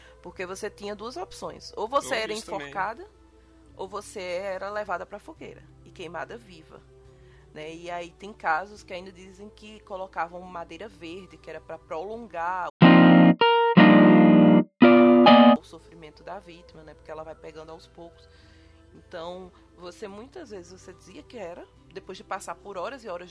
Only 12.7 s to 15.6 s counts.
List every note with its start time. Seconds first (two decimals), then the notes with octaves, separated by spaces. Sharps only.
12.82 F3 A#3 C4 D4 D#4 F4
13.41 A#4
13.77 F3 G3 A#3 D4 D#4 F4
14.82 B3 F4 D5
15.26 A#3 B3 D5 D#5 G#5